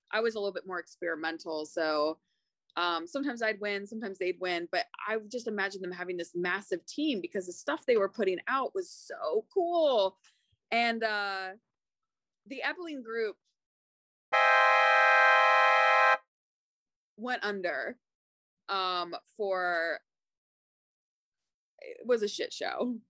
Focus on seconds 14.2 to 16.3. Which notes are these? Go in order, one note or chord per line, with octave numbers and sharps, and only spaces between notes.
C5 D#5 E5 G5 G#5 C6